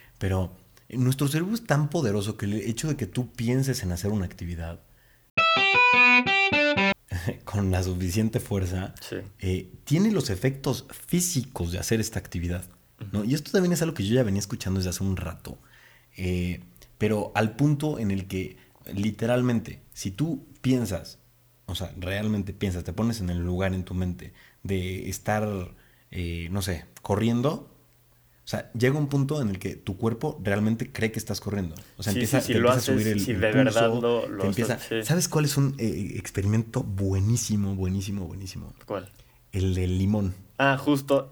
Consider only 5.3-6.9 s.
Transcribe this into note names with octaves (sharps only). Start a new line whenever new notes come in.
E5
G4
B4
B3
G4
D4
G3